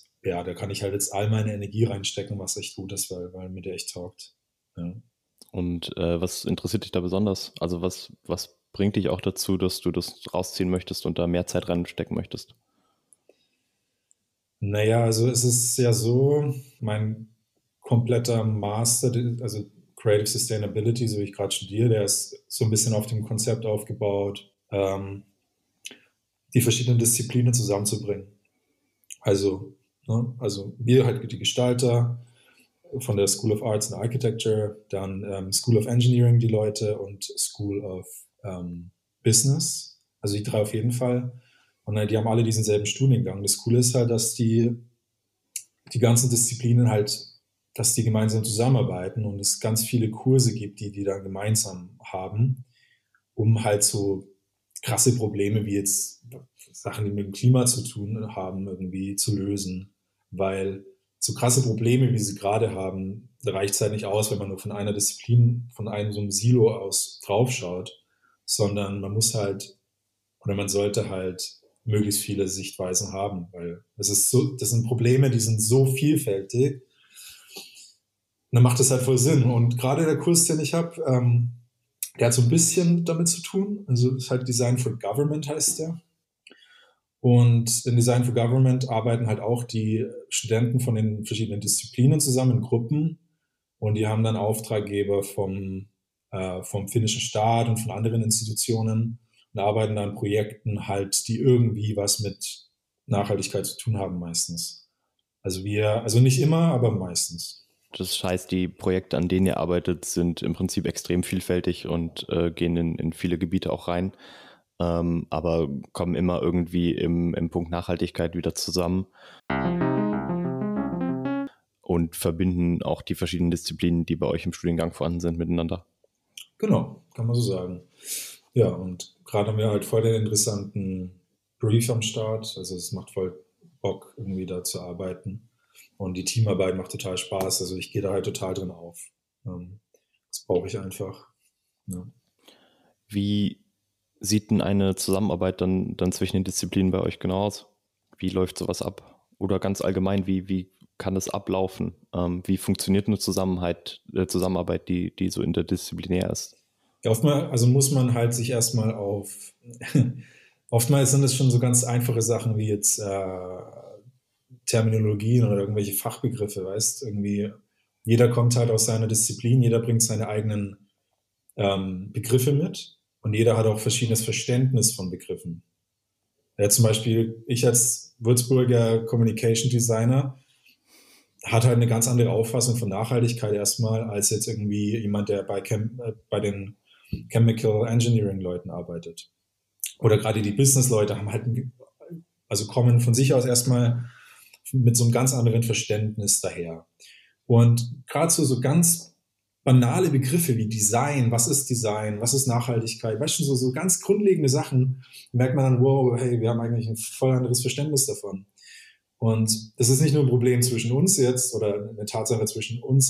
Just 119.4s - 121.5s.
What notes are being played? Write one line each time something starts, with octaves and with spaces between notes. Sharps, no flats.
C2
F3
C3 D#4
G#3
C2
F3
C3
G#3
C2 C#4
F3
C4
C3
C#4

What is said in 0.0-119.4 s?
ja, da kann ich halt jetzt all meine Energie reinstecken, was echt gut ist, weil, weil mir der echt taugt. Ja. Und äh, was interessiert dich da besonders? Also was, was bringt dich auch dazu, dass du das rausziehen möchtest und da mehr Zeit reinstecken möchtest? Naja, also es ist ja so, mein kompletter Master, also Creative Sustainability, so wie ich gerade studiere, der ist so ein bisschen auf dem Konzept aufgebaut, ähm, die verschiedenen Disziplinen zusammenzubringen. Also, ne, also wir halt die Gestalter von der School of Arts and Architecture, dann ähm, School of Engineering die Leute und School of ähm, Business, also die drei auf jeden Fall. Und äh, die haben alle diesen selben Studiengang. Das Coole ist halt, dass die, die ganzen Disziplinen halt, dass die gemeinsam zusammenarbeiten und es ganz viele Kurse gibt, die die dann gemeinsam haben, um halt so krasse Probleme wie jetzt Sachen, die mit dem Klima zu tun haben, irgendwie zu lösen. Weil so krasse Probleme, wie sie gerade haben, da reicht es halt nicht aus, wenn man nur von einer Disziplin, von einem so einem Silo aus draufschaut, sondern man muss halt oder man sollte halt möglichst viele Sichtweisen haben, weil es ist so, das sind Probleme, die sind so vielfältig. Und dann macht es halt voll Sinn. Und gerade der Kurs, den ich habe, ähm, der hat so ein bisschen damit zu tun. Also ist halt Design for Government heißt der. Und in Design for Government arbeiten halt auch die Studenten von den verschiedenen Disziplinen zusammen in Gruppen. Und die haben dann Auftraggeber vom, äh, vom finnischen Staat und von anderen Institutionen und arbeiten an Projekten halt, die irgendwie was mit Nachhaltigkeit zu tun haben meistens. Also wir, also nicht immer, aber meistens. Das heißt, die Projekte, an denen ihr arbeitet, sind im Prinzip extrem vielfältig und äh, gehen in, in, viele Gebiete auch rein, ähm, aber kommen immer irgendwie im, im Punkt Nachhaltigkeit wieder zusammen